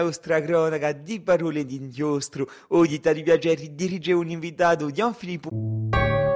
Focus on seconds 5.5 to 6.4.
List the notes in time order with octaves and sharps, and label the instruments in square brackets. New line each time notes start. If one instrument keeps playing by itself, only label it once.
[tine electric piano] A2
[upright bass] D3 A3 [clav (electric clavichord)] G4 [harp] C#5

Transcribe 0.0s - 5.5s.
vostra cronaca di parole di inchiostro. Oggi tali piacere dirige un invitato, Gian Filippo